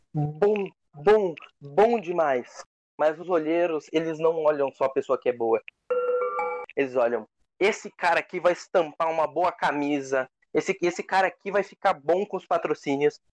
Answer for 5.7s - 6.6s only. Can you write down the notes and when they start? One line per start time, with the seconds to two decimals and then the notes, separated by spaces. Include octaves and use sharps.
5.90 B4
6.08 B4
6.21 G#4
6.39 G#5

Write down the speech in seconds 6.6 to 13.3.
Eles olham, esse cara aqui vai estampar uma boa camisa. Esse, esse cara aqui vai ficar bom com os patrocínios.